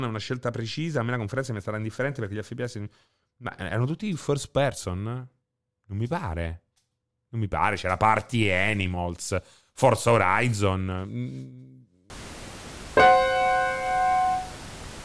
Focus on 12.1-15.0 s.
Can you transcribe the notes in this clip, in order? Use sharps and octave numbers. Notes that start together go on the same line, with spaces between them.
C5 F#5